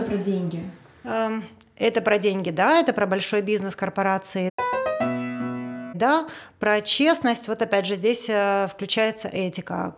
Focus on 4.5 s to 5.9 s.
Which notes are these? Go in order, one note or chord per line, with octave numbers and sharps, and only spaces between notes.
B4
C5
D#5
B2 E5
B2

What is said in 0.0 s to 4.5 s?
про деньги. Эм, это про деньги, да, это про большой бизнес корпорации,